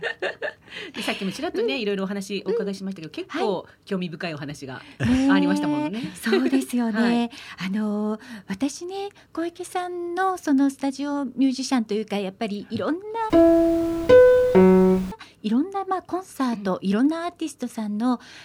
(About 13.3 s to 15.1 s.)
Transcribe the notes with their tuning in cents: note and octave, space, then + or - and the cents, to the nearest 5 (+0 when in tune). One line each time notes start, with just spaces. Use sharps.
E4 +15
B4 +25
F#3 +15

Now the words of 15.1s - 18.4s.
いろんなまあコンサート、いろんなアーティストさんの